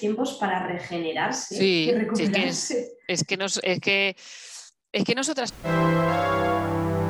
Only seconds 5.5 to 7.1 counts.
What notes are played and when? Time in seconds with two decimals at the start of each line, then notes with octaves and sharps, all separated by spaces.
5.63 G2 E3 C5 E5
6.07 C#5 F5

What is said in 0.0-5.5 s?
tiempos para regenerarse y recuperarse. es, que, es, que, es que nosotras